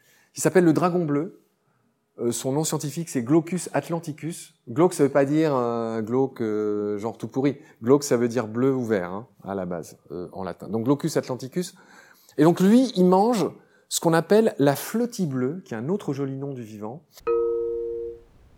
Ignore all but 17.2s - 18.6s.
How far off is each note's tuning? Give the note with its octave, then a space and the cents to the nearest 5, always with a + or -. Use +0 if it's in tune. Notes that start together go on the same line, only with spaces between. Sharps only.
F4 +0 A#4 +0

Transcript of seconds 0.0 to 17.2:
qui s'appelle le dragon bleu. Euh, son nom scientifique, c'est Glaucus atlanticus. Glauque, ça veut pas dire euh, glauque euh, genre tout pourri. Glauque, ça veut dire bleu ou vert hein, à la base euh, en latin. Donc Glaucus atlanticus. Et donc lui, il mange ce qu'on appelle la flottille bleue, qui est un autre joli nom du vivant.